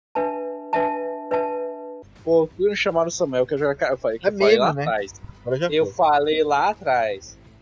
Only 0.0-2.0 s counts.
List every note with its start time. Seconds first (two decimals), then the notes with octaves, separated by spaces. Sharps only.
0.15 D4 B4 E5 A5
0.73 D4 B4 E5 A5
1.31 D4 B4 E5 A5